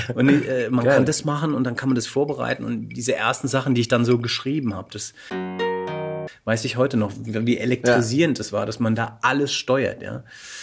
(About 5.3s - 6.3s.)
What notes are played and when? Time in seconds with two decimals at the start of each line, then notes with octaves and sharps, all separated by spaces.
5.31 F#2
5.59 A#4
5.87 D#3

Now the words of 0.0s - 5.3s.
Und äh, man Geil. kann das machen und dann kann man das vorbereiten. Und diese ersten Sachen, die ich dann so geschrieben habe, das